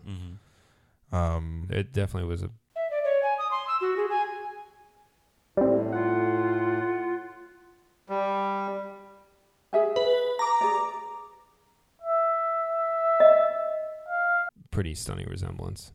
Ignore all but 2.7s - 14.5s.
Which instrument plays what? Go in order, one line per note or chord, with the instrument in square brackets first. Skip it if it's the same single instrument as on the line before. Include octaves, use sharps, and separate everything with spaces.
[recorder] E5
D5
C#5
G#5
D#6
C6
E6
F#4
G#4
G#5
[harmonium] A2 [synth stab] G3 C4
[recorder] F4 [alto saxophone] F#5
[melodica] G3
[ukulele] G#4 E5 G#5
[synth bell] B4
A#5 D6
[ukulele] G#4 D5
[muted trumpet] E5
[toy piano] D#5
[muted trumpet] F5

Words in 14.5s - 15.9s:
pretty stunning resemblance.